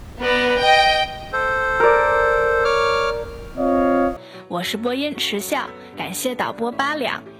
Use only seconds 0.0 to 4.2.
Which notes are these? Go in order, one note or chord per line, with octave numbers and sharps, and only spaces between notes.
B3 B4 D5 A#5
D#5 G5
A4 C5
A#4 D5
C#5 D6 F6
C4 F4 C#5 D#5 F5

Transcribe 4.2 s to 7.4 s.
我是播音迟笑，感谢导播八两。